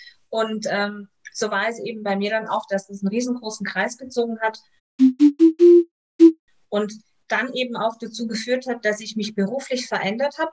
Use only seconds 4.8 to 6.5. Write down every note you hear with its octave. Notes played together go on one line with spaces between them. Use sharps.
C4
D4
E4
F4
E4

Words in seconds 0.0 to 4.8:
Und ähm, so war es eben bei mir dann auch, dass es einen riesengroßen Kreis gezogen hat